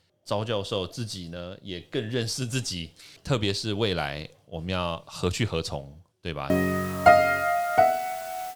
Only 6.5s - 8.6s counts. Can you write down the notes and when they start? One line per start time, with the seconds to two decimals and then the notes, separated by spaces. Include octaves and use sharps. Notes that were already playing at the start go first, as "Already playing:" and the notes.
Already playing: F#2 C#3 F#3 D#5
7.06 D#5 F5
7.78 E5 F#5